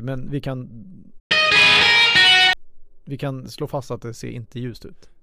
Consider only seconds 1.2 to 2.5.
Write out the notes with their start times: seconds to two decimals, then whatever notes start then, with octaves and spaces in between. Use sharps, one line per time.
1.32 D#5
1.52 G#4 B4
1.82 A#4
2.16 F#4